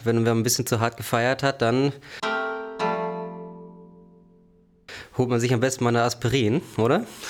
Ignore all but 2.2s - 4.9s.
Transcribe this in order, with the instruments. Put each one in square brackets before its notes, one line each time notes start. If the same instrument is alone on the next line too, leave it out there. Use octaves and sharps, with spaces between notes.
[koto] A3 C4 G4 A#4 G5
F3 G3 A3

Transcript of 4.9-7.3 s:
holt man sich am besten mal eine Aspirin, oder?